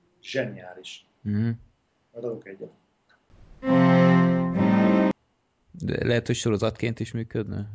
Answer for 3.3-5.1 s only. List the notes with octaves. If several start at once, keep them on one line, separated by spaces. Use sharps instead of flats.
C3 F3 C4
A2 G3 C4 D#4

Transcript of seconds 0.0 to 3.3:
Zseniális. Majd adok egyet.